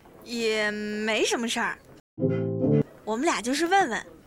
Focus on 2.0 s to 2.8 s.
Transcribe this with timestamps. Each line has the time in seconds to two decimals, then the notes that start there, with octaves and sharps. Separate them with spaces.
2.17 A2 E3 C4 G4
2.60 D3 A3 C4